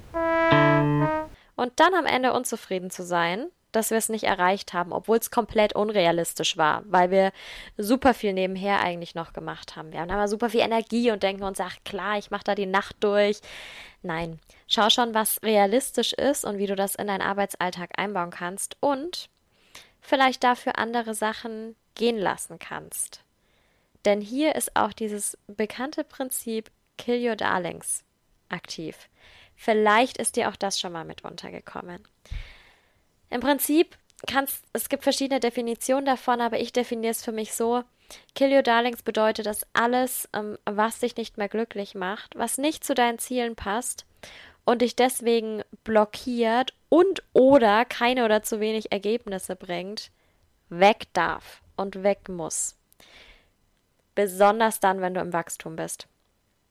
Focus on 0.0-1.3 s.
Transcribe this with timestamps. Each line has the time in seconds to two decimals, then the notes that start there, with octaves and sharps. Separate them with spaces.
0.16 E4
0.52 D3
1.00 D#4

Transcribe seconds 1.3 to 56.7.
und dann am Ende unzufrieden zu sein, dass wir es nicht erreicht haben, obwohl es komplett unrealistisch war, weil wir super viel nebenher eigentlich noch gemacht haben. Wir haben aber super viel Energie und denken uns, ach klar, ich mache da die Nacht durch. Nein, schau schon, was realistisch ist und wie du das in deinen Arbeitsalltag einbauen kannst und vielleicht dafür andere Sachen gehen lassen kannst. Denn hier ist auch dieses bekannte Prinzip Kill Your Darlings aktiv. Vielleicht ist dir auch das schon mal mit untergekommen. Im Prinzip kannst, es gibt verschiedene Definitionen davon, aber ich definiere es für mich so. Kill Your Darlings bedeutet, dass alles, ähm, was dich nicht mehr glücklich macht, was nicht zu deinen Zielen passt und dich deswegen blockiert und oder keine oder zu wenig Ergebnisse bringt, weg darf und weg muss. Besonders dann, wenn du im Wachstum bist.